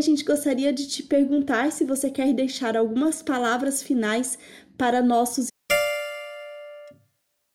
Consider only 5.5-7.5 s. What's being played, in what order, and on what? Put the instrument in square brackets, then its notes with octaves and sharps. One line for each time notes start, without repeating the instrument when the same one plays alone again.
[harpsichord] D5 F5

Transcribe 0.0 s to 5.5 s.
gente gostaria de te perguntar se você quer deixar algumas palavras finais para nossos